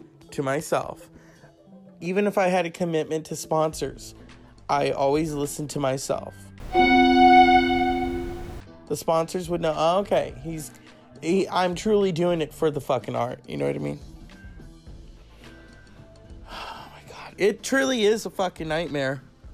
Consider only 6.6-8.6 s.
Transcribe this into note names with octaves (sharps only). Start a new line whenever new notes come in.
C4 F4 F#5